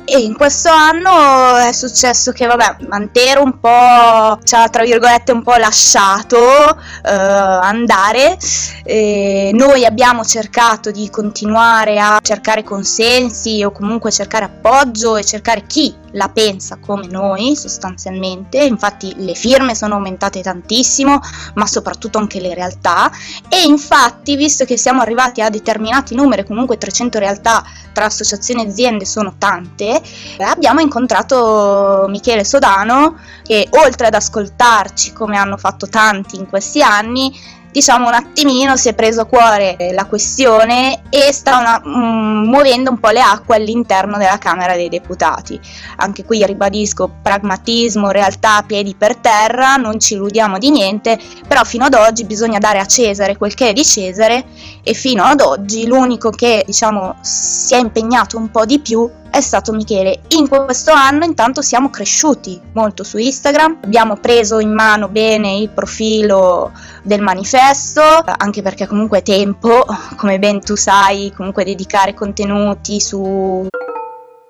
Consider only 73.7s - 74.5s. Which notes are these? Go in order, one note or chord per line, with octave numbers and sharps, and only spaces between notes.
B4
G5
A#4
A5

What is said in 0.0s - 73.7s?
E in questo anno è successo che, vabbè, Mantero un po' ci ha, tra virgolette, un po' lasciato eh, andare. E noi abbiamo cercato di continuare a cercare consensi o comunque cercare appoggio e cercare chi la pensa come noi sostanzialmente, infatti le firme sono aumentate tantissimo, ma soprattutto anche le realtà e infatti visto che siamo arrivati a determinati numeri, comunque 300 realtà tra associazioni e aziende sono tante, abbiamo incontrato Michele Sodano che oltre ad ascoltarci come hanno fatto tanti in questi anni, diciamo un attimino si è preso cuore la questione e sta una, mm, muovendo un po' le acque all'interno della Camera dei Deputati. Anche qui ribadisco pragmatismo, realtà, piedi per terra, non ci illudiamo di niente, però fino ad oggi bisogna dare a Cesare quel che è di Cesare e fino ad oggi l'unico che diciamo si è impegnato un po' di più è stato Michele. In questo anno intanto siamo cresciuti molto su Instagram, abbiamo preso in mano bene il profilo del manifesto, anche perché comunque è tempo, come ben tu sai, comunque dedicare contenuti su,